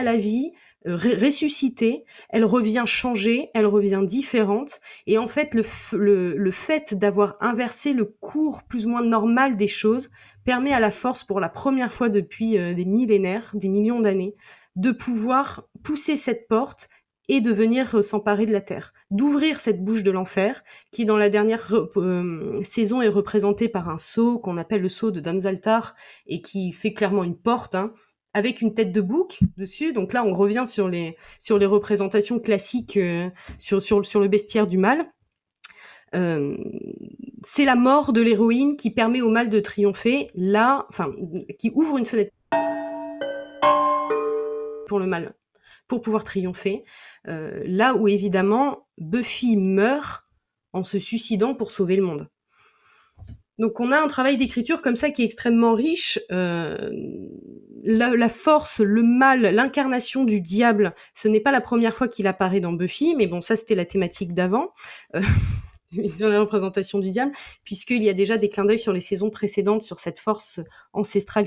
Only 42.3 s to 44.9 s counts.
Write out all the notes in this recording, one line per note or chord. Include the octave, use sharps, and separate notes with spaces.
D4 E5 A#5
C#5
D4 D5 G5 A#5 C6 C#6
A4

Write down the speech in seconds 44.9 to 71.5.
pour le mal pour pouvoir triompher. Euh, là où évidemment Buffy meurt en se suicidant pour sauver le monde. Donc on a un travail d'écriture comme ça qui est extrêmement riche. Euh, la, force, le mal, l'incarnation du diable, ce n'est pas la première fois qu'il apparaît dans Buffy, mais bon, ça c'était la thématique d'avant. Euh, dans la représentation du diable, puisqu'il y a déjà des clins d'œil sur les saisons précédentes sur cette force ancestrale